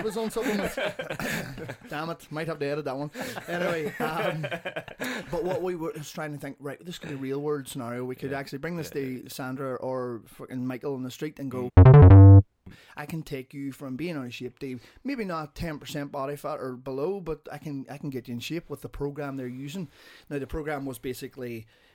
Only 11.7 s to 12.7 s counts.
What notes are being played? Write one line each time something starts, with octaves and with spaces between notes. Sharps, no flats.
F#2
C3
D3
F#2
G2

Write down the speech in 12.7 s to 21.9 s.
Mm. I can take you from being out of shape, Dave. Maybe not ten percent body fat or below, but I can I can get you in shape with the program they're using. Now the program was basically